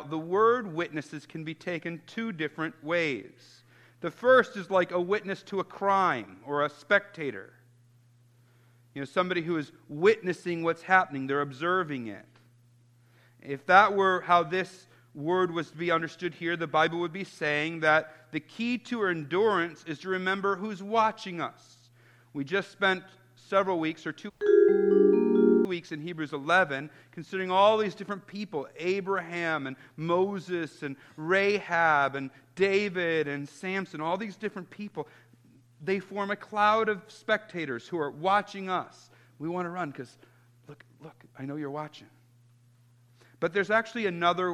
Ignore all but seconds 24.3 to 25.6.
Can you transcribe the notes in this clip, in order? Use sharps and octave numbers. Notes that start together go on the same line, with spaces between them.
G#4
F4 G4
G3
D4
A#3
F4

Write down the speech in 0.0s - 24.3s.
the word witnesses can be taken two different ways. The first is like a witness to a crime or a spectator. You know, somebody who is witnessing what's happening, they're observing it. If that were how this word was to be understood here, the Bible would be saying that the key to our endurance is to remember who's watching us. We just spent several weeks or two